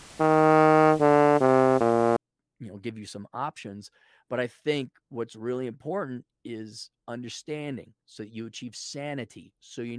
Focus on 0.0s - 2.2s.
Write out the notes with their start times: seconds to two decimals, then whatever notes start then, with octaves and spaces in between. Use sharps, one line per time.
0.21 D#3
1.01 D3
1.41 C3
1.81 A#2